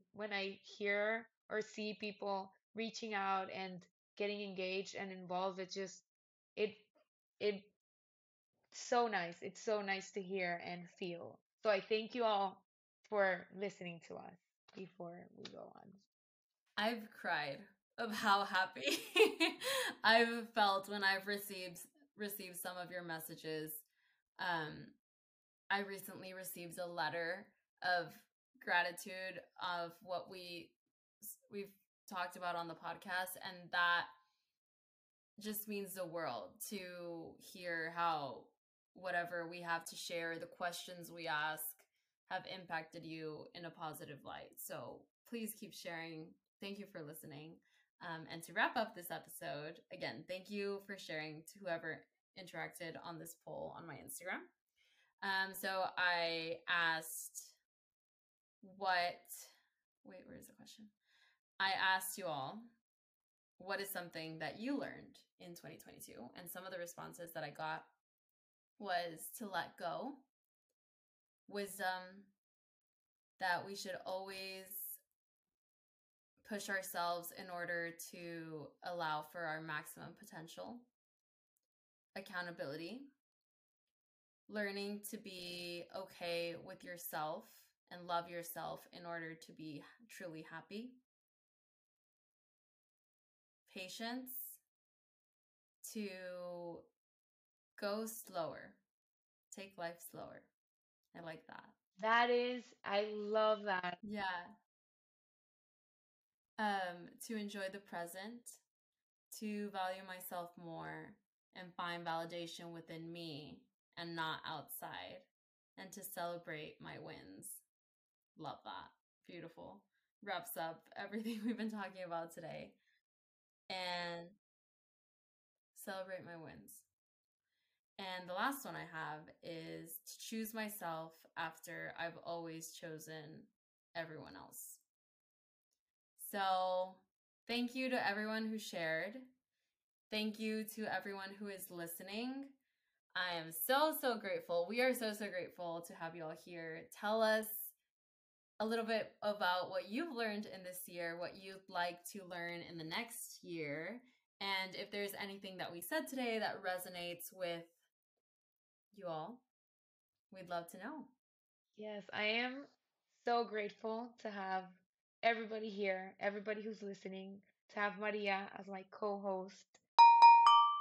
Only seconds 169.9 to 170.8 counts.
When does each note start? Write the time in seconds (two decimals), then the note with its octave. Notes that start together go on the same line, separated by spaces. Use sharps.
169.99 A#5
170.22 A#5
170.47 D6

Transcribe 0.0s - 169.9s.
when I hear or see people reaching out and getting engaged and involved. It just it it so nice. It's so nice to hear and feel. So I thank you all for listening to us before we go on. I've cried of how happy I've felt when I've received received some of your messages. Um, I recently received a letter of gratitude of what we we've talked about on the podcast, and that just means the world to hear how whatever we have to share, the questions we ask, have impacted you in a positive light. So please keep sharing. Thank you for listening. Um, and to wrap up this episode, again, thank you for sharing to whoever interacted on this poll on my Instagram. Um, so I asked what, wait, where is the question? I asked you all, what is something that you learned in 2022? And some of the responses that I got was to let go, wisdom, that we should always push ourselves in order to allow for our maximum potential, accountability, learning to be okay with yourself and love yourself in order to be truly happy, patience, to go slower. Take life slower. I like that. That is, I love that. Yeah. Um, to enjoy the present, to value myself more and find validation within me and not outside, and to celebrate my wins. Love that. Beautiful. Wraps up everything we've been talking about today. And celebrate my wins. And the last one I have is to choose myself after I've always chosen everyone else. So, thank you to everyone who shared. Thank you to everyone who is listening. I am so, so grateful. We are so, so grateful to have you all here. Tell us a little bit about what you've learned in this year, what you'd like to learn in the next year, and if there's anything that we said today that resonates with you all, we'd love to know. Yes, I am so grateful to have everybody here, everybody who's listening, to have Maria as my co-host,